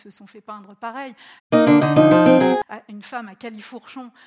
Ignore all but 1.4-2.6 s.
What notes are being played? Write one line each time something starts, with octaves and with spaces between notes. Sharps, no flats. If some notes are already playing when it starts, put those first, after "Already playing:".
A#3 D#4
D3 D4
D3 D#4
F3 D#4
F3
C4
F#3 G#4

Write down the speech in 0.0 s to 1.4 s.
se sont fait peindre pareil,